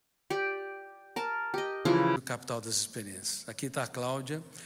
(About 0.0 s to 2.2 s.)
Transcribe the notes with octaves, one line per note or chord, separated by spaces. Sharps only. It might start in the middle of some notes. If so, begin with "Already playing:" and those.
G4 D5
A#4 A5
G4 D#5
C#3 E3 F3 E4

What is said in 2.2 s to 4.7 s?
o capital das experiências. Aqui está a Cláudia